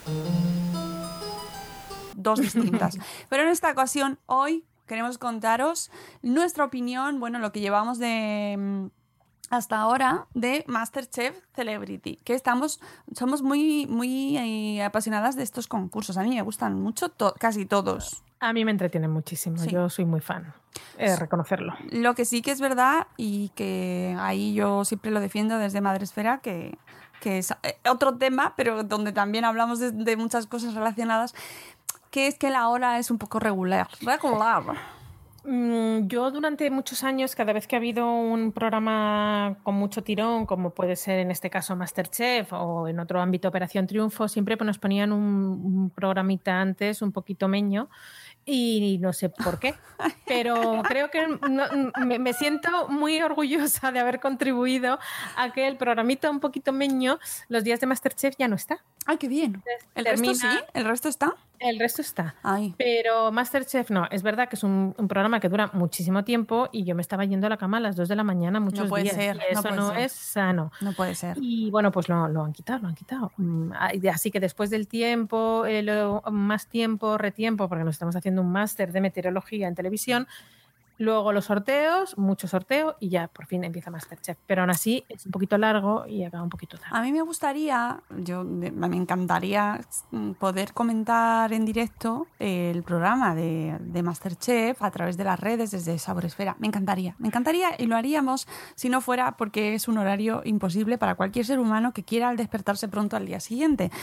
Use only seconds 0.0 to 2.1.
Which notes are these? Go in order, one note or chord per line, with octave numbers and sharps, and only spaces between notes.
D#3
F3
E4
D#6
G#4
B5
G5
G4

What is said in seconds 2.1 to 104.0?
dos distintas. Pero en esta ocasión, hoy queremos contaros nuestra opinión, bueno, lo que llevamos de mm, hasta ahora de MasterChef Celebrity, que estamos, somos muy, muy eh, apasionadas de estos concursos. A mí me gustan mucho, to- casi todos. A mí me entretienen muchísimo. Sí. Yo soy muy fan. De reconocerlo. Lo que sí que es verdad y que ahí yo siempre lo defiendo desde Madresfera, que, que es eh, otro tema, pero donde también hablamos de, de muchas cosas relacionadas, que es que la hora es un poco regular. Regular. Mm, Yo durante muchos años, cada vez que ha habido un programa con mucho tirón, como puede ser en este caso Masterchef o en otro ámbito Operación Triunfo, siempre nos ponían un, un programita antes, un poquito meño, y no sé por qué, pero creo que no- me, me siento muy orgullosa de haber contribuido a que el programita un poquito meño los días de Masterchef ya no está. ¡Ay, qué bien! ¿El resto termina- sí? ¿El resto está? El resto está. Ay. Pero Masterchef no, es verdad que es un, un programa que dura muchísimo tiempo y yo me estaba yendo a la cama a las 2 de la mañana muchos puede días. ser, y no eso puede no, ser. es sano. No puede ser. Y bueno, pues lo, lo han quitado, lo han quitado. Mm, Así que después del tiempo, eh, lo- más tiempo, retiempo, porque nos estamos haciendo un máster de meteorología en televisión, luego los sorteos, mucho sorteo y ya por fin empieza Masterchef. Pero aún así es un poquito largo y acaba un poquito tarde. A mí me gustaría, yo me encantaría mm, poder comentar en directo el programa de, de Masterchef a través de las redes desde Saboresfera. Me encantaría, me encantaría y lo haríamos si no fuera porque es un horario imposible para cualquier ser humano que quiera al despertarse pronto al día siguiente.